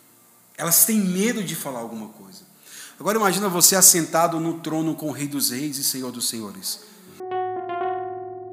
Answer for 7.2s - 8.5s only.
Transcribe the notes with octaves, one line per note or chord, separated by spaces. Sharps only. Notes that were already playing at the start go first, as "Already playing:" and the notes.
Already playing: F#4
F#4
F4
F4
F#4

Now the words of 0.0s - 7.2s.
Elas têm medo de falar alguma coisa. Agora imagina você assentado no trono com o Rei dos Reis e Senhor dos Senhores.